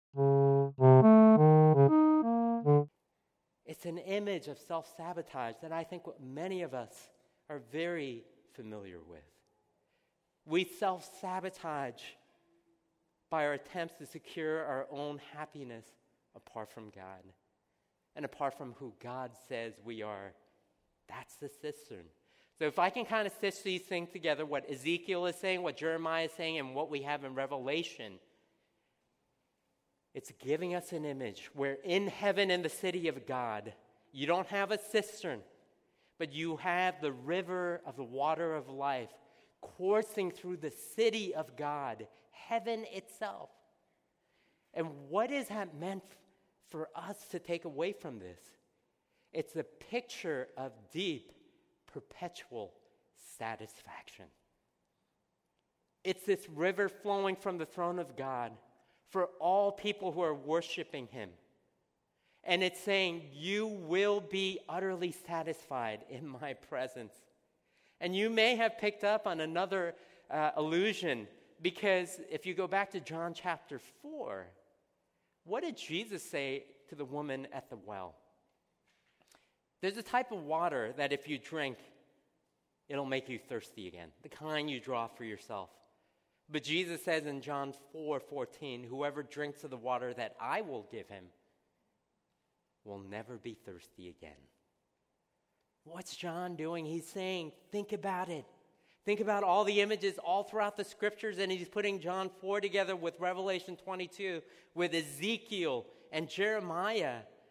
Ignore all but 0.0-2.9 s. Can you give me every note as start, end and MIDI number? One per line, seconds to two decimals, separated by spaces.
0.16 0.64 49
0.80 1.00 48
1.03 1.32 57
1.38 1.73 51
1.75 1.89 49
1.89 2.21 63
2.23 2.58 58
2.64 2.78 50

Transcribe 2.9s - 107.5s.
It's an image of self sabotage that I think many of us are very familiar with. We self sabotage by our attempts to secure our own happiness apart from God and apart from who God says we are. That's the cistern. So, if I can kind of stitch these things together, what Ezekiel is saying, what Jeremiah is saying, and what we have in Revelation, it's giving us an image where in heaven, in the city of God, you don't have a cistern, but you have the river of the water of life coursing through the city of God, heaven itself. And what is that meant for us to take away from this. It's a picture of deep, perpetual satisfaction. It's this river flowing from the throne of God for all people who are worshiping Him. And it's saying, You will be utterly satisfied in my presence. And you may have picked up on another uh, because if you go back to John chapter 4, what did Jesus say to the woman at the well? There's a type of water that if you drink, it'll make you thirsty again, the kind you draw for yourself. But Jesus says in John 4 14, whoever drinks of the water that I will give him will never be thirsty again. What's John doing? He's saying, think about it. Think about all the images all throughout the scriptures, and he's putting John 4 together with Revelation 22, with Ezekiel and Jeremiah.